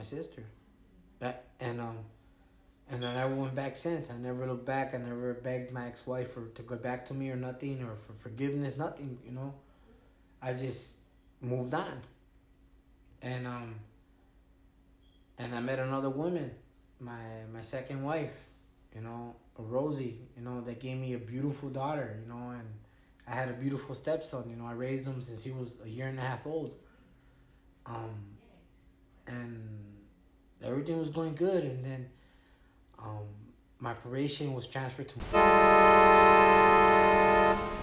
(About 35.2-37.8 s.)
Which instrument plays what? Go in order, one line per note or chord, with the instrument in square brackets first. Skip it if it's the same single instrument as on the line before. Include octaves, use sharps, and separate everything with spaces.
[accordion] G3 G#3 F4 A4 D#5 E6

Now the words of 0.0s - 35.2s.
sister. That and um, and I never went back since. I never looked back. I never begged my ex wife for to go back to me or nothing or for forgiveness, nothing. You know, I just moved on. And um. And I met another woman, my my second wife, you know, Rosie, you know, that gave me a beautiful daughter, you know, and I had a beautiful stepson, you know, I raised him since he was a year and a half old. Um, and everything was going good, and then um, my probation was transferred to